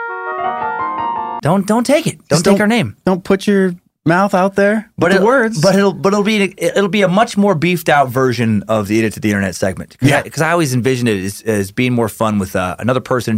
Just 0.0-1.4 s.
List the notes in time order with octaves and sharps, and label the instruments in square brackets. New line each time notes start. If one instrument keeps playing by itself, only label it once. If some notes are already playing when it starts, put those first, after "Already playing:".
Already playing: [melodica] A#4
F#4
D#5
[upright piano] F5
[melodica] A#3 [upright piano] F#5
[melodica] A#4 [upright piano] A5
[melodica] D#4 [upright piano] C6
[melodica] A#3 [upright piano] A#5
[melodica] A#3 [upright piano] A5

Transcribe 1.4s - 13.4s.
Don't don't take it. Don't Just take our name. Don't put your mouth out there. But it- words. But it'll but it'll be it'll be a much more beefed out version of the Idiot to the Internet segment. Cause Yeah. Because I always envisioned it as, as being more fun with uh, another person.